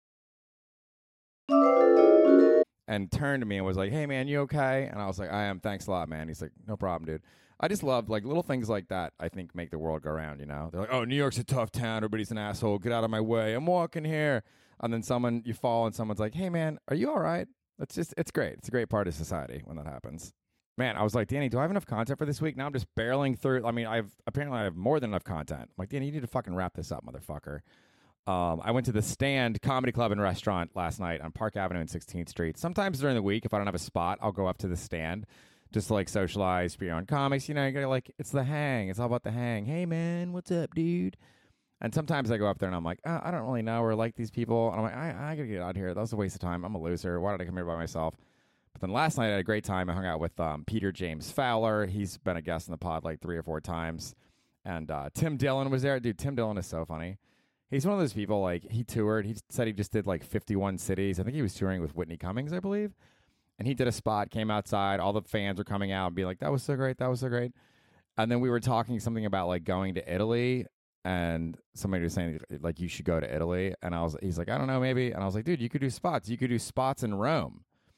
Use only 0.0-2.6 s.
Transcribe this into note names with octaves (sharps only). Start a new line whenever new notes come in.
C#4 D5 E5 D6 E6
B4 C5 G5
F4 A4
E4 F4 G#4 C#5 D#5
C#4 F4 F#4 A#4
A4 A#4 D#5